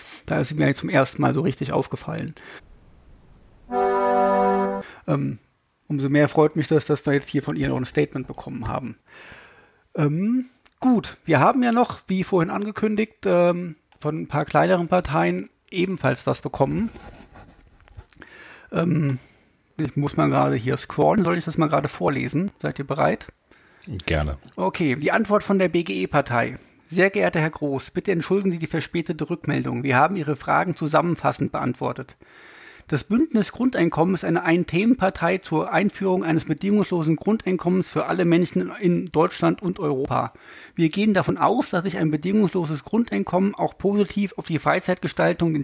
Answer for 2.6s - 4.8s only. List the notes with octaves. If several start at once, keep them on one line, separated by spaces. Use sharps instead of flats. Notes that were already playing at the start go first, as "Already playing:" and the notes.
G3 B3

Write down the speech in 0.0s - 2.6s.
Da ist sie mir zum ersten Mal so richtig aufgefallen.